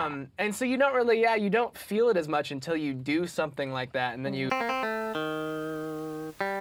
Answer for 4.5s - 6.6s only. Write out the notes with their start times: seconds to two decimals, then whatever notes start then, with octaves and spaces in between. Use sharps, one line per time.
4.51 C4
4.61 A#3
4.69 C4
4.83 A3
5.15 D#3
6.41 G3